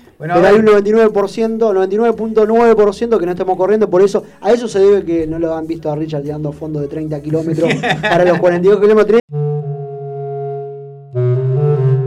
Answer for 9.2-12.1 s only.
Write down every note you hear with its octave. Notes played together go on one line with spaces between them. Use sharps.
D3
C#3
B2
C3
D3
C3